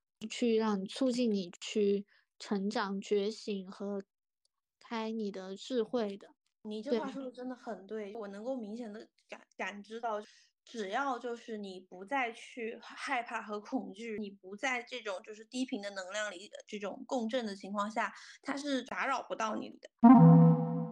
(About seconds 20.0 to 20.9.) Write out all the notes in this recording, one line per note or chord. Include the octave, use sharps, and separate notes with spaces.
A#3
C4
A#3
E3